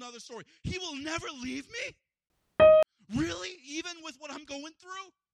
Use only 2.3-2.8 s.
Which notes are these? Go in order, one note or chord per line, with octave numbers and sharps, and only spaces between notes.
D#5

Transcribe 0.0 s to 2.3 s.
nother story. He will never leave me.